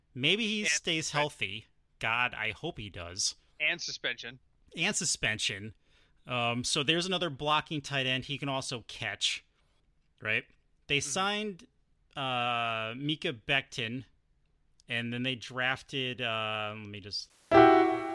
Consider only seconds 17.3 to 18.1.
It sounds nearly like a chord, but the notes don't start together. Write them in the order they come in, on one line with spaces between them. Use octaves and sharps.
E4 G4 F#4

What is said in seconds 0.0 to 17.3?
Maybe he And stays healthy. God, I hope he does. And suspension. And suspension. Um, so there's another blocking tight end he can also catch. Right? They signed uh, Mekhi Becton, and then they drafted. Uh, let me just